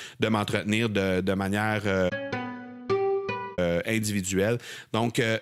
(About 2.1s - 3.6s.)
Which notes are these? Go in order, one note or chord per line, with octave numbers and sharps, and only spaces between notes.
C#4
B3
G4
B4